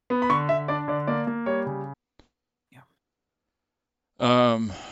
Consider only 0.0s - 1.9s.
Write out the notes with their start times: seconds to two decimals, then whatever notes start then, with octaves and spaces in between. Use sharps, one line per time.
0.10 B3
0.22 B5
0.29 D3 C#6
0.49 D3 E5
0.68 D4 D5
0.88 D3 D5
1.07 A#3 D5
1.27 A#3
1.46 G3 C#5
1.66 C#3